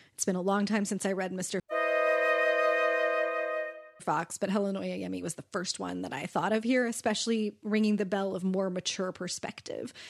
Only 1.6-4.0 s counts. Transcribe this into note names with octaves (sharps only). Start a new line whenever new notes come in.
E4 B4 C5 D#5